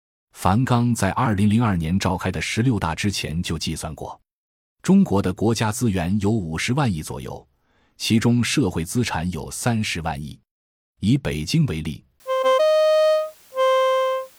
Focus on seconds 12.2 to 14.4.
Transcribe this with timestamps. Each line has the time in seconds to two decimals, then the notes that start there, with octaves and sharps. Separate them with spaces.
12.28 C5
12.44 C5
12.59 D#5
13.55 C5